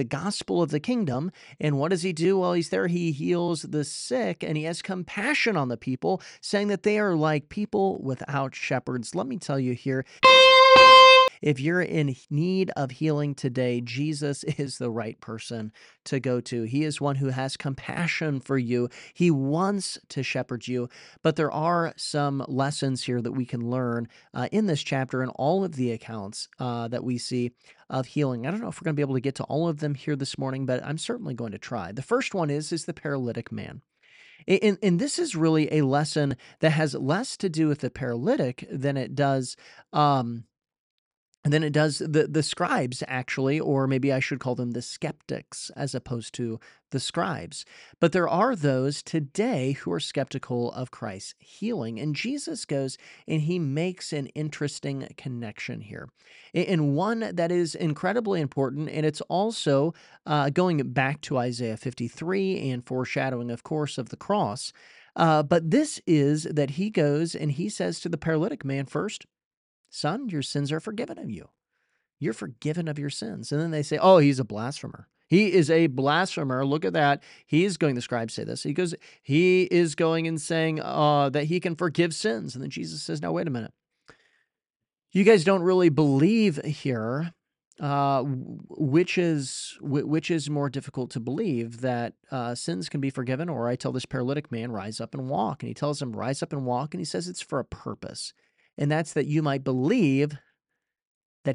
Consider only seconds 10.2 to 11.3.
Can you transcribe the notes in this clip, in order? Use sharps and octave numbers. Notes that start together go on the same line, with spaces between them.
C5
C5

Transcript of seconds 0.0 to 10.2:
the gospel of the kingdom. And what does he do while he's there? He heals the sick and he has compassion on the people, saying that they are like people without shepherds. Let me tell you here,